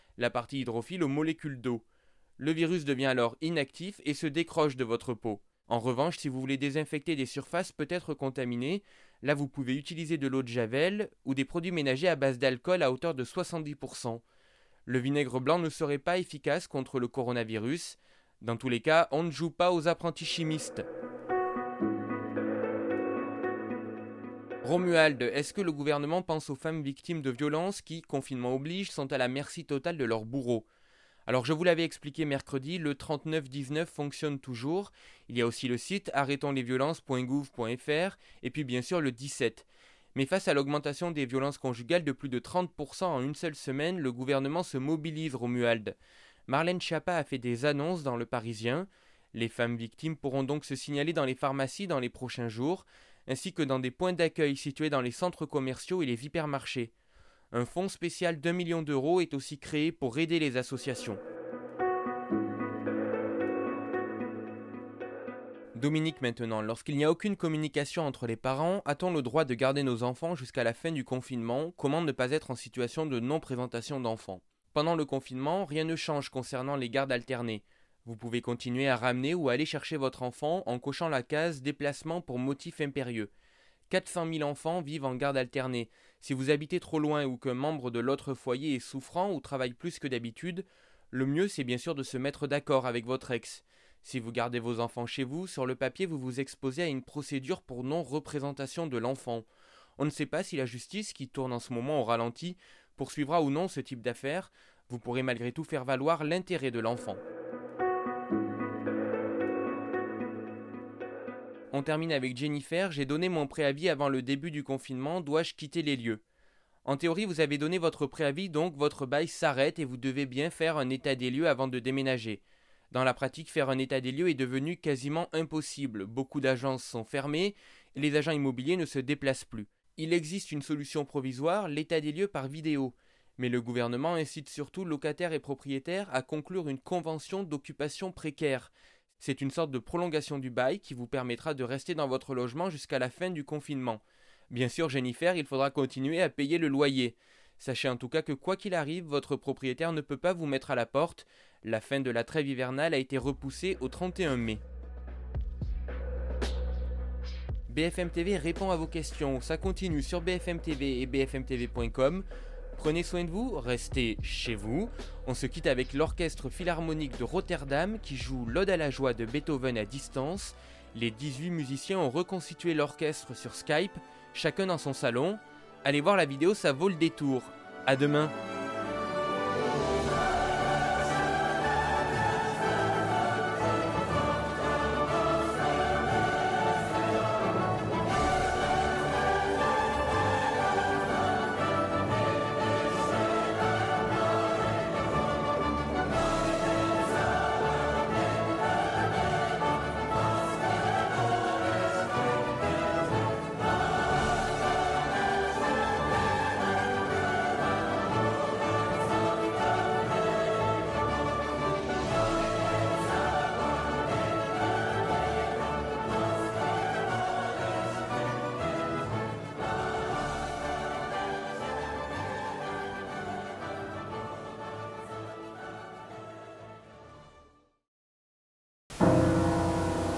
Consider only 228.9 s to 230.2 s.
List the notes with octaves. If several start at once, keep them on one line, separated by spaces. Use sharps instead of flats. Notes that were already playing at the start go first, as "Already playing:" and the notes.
F#1 B1 F2 E3 C5 D#5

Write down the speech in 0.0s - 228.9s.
la partie hydrophile aux molécules d'eau. Le virus devient alors inactif et se décroche de votre peau. En revanche, si vous voulez désinfecter des surfaces peut-être contaminées, là vous pouvez utiliser de l'eau de javel ou des produits ménagers à base d'alcool à hauteur de 70%. Le vinaigre blanc ne serait pas efficace contre le coronavirus. Dans tous les cas, on ne joue pas aux apprentis chimistes. Romuald, est-ce que le gouvernement pense aux femmes victimes de violences qui, confinement oblige, sont à la merci totale de leurs bourreaux? Alors je vous l'avais expliqué mercredi, le 3919 fonctionne toujours. Il y a aussi le site arrêtonslesviolences.gouv.fr et puis bien sûr le 17. Mais face à l'augmentation des violences conjugales de plus de 30% en une seule semaine, le gouvernement se mobilise Romuald. Marlène Schiappa a fait des annonces dans le Parisien. Les femmes victimes pourront donc se signaler dans les pharmacies dans les prochains jours ainsi que dans des points d'accueil situés dans les centres commerciaux et les hypermarchés. Un fonds spécial d'un million d'euros est aussi créé pour aider les associations. Dominique maintenant, lorsqu'il n'y a aucune communication entre les parents, a-t-on le droit de garder nos enfants jusqu'à la fin du confinement? Comment ne pas être en situation de non-présentation d'enfants? Pendant le confinement, rien ne change concernant les gardes alternées. Vous pouvez continuer à ramener ou aller chercher votre enfant en cochant la case déplacement pour motif impérieux. 400 000 enfants vivent en garde alternée. Si vous habitez trop loin ou qu'un membre de l'autre foyer est souffrant ou travaille plus que d'habitude, le mieux c'est bien sûr de se mettre d'accord avec votre ex. Si vous gardez vos enfants chez vous, sur le papier vous vous exposez à une procédure pour non-représentation de l'enfant. On ne sait pas si la justice, qui tourne en ce moment au ralenti, poursuivra ou non ce type d'affaires. Vous pourrez malgré tout faire valoir l'intérêt de l'enfant. On termine avec Jennifer. J'ai donné mon préavis avant le début du confinement. Dois-je quitter les lieux? En théorie, vous avez donné votre préavis, donc votre bail s'arrête et vous devez bien faire un état des lieux avant de déménager. Dans la pratique, faire un état des lieux est devenu quasiment impossible. Beaucoup d'agences sont fermées et les agents immobiliers ne se déplacent plus. Il existe une solution provisoire, l'état des lieux par vidéo. Mais le gouvernement incite surtout locataires et propriétaires à conclure une convention d'occupation précaire. C'est une sorte de prolongation du bail qui vous permettra de rester dans votre logement jusqu'à la fin du confinement. Bien sûr, Jennifer, il faudra continuer à payer le loyer. Sachez en tout cas que quoi qu'il arrive, votre propriétaire ne peut pas vous mettre à la porte. La fin de la trêve hivernale a été repoussée au 31 mai. BFM TV répond à vos questions. Ça continue sur BFM TV et bfmtv.com. Prenez soin de vous, restez chez vous. On se quitte avec l'Orchestre Philharmonique de Rotterdam qui joue l'Ode à la joie de Beethoven à distance. Les 18 musiciens ont reconstitué l'orchestre sur Skype, chacun dans son salon. Allez voir la vidéo, ça vaut le détour. À demain.